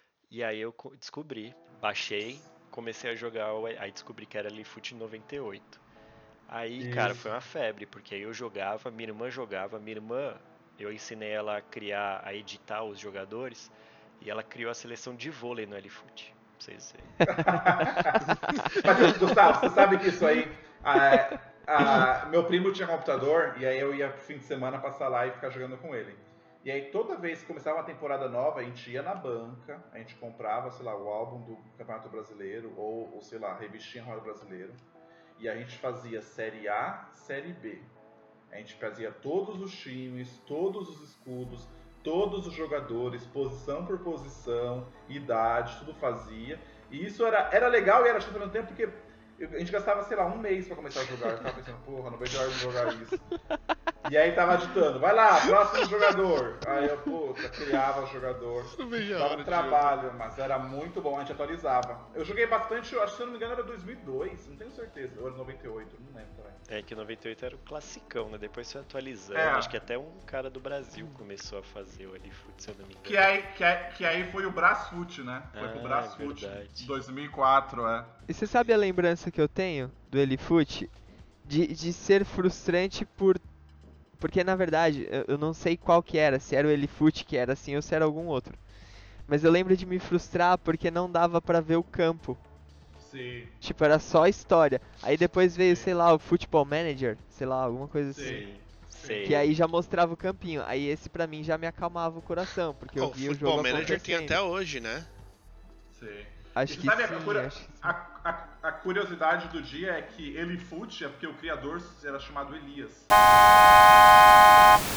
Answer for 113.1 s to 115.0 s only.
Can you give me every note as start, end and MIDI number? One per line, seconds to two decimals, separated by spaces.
113.11 114.75 75
113.11 114.75 78
113.11 114.75 80
113.11 114.75 84